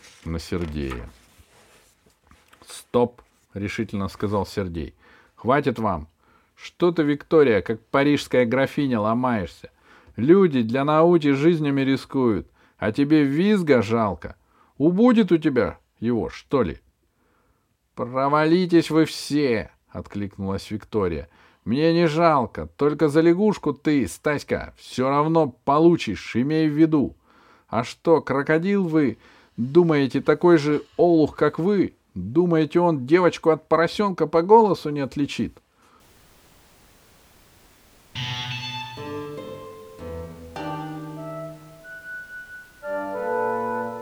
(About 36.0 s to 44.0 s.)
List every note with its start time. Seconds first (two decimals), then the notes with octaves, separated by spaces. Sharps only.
38.16 B2
38.52 A5
38.97 D3
39.37 C5
39.99 E2
40.56 D#3 D4 D#4 G4
41.17 E5
41.84 F#6
42.83 G2 D4 D5 F6
43.14 A#2 A4 B4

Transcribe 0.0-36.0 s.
на Сергея. «Стоп!»— решительно сказал Сергей. «Хватит вам! Что ты, Виктория, как парижская графиня, ломаешься? Люди для науки жизнями рискуют, а тебе визга жалко. Убудет у тебя его, что ли?» «Провалитесь вы все!»— откликнулась Виктория. «Мне не жалко, только за лягушку ты, Стаська, все равно получишь, имей в виду. А что, крокодил вы? Думаете, такой же олух, как вы? Думаете, он девочку от поросенка по голосу не отличит?